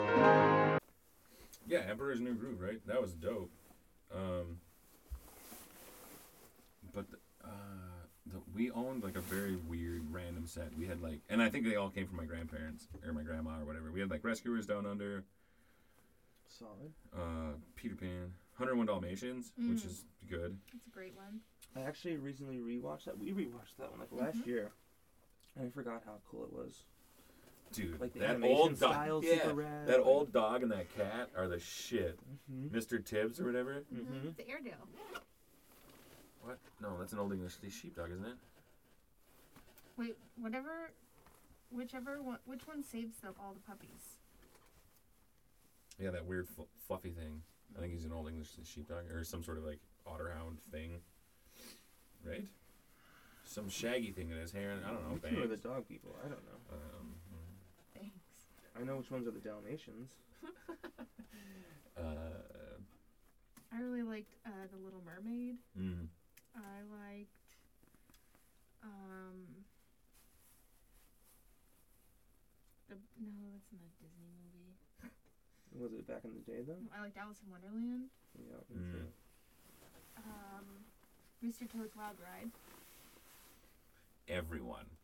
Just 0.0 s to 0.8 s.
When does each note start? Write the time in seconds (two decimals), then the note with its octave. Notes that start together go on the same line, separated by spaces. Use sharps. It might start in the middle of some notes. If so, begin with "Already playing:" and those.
Already playing: G#2 C5
0.08 A#4
0.16 D#3 G#3 C4
0.24 G#4
0.40 G#2
0.63 D#3